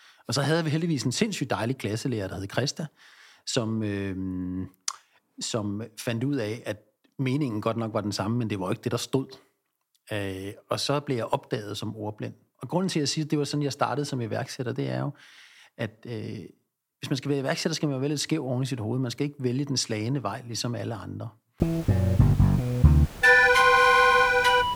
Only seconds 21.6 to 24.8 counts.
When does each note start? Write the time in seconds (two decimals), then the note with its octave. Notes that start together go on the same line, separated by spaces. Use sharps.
21.62 E3
21.88 F#2 A#2
22.19 G1 A#2 G3
22.39 F#1 F#2
22.58 B2
22.83 D2 C3 E3
23.23 B4 G5 A6
23.54 C6
24.44 B5